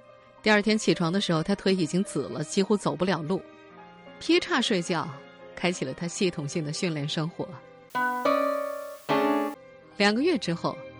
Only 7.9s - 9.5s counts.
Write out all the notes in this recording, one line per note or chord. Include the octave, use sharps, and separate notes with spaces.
B3
C#4 D5 D#5
A3 C#4 D4 G#4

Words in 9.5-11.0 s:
两个月之后，